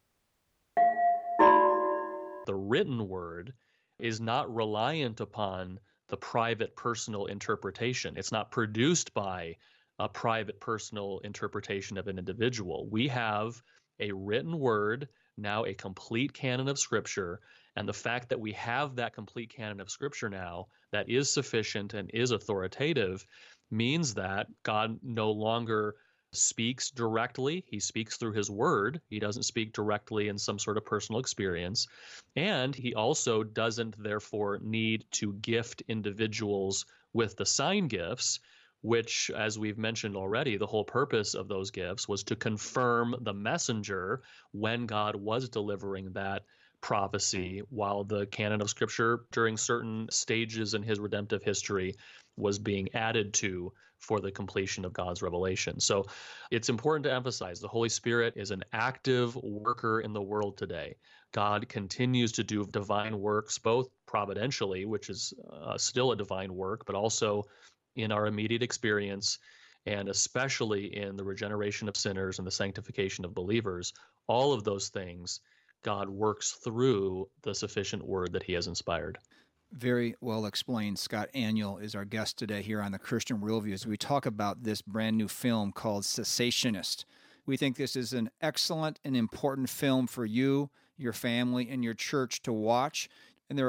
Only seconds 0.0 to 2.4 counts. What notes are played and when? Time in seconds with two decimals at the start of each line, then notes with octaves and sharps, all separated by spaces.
0.77 F5
1.39 E4 F#4 D5 B5